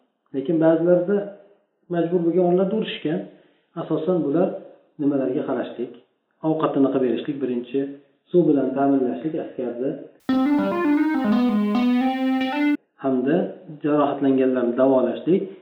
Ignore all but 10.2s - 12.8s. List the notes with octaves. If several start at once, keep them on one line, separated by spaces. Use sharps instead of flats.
C4
D4
G3
F4
D4
D#4
C4
G#3
B3
G#3
B3
C4
C4
D4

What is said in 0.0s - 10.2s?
lekin ba'zilarda majbur bo'lgan o'rinlarda urushgan. Asosan bular nimalarga qarashlik ovqatini qilib berishlik birinchi suv bilan ta'minlashlik askarni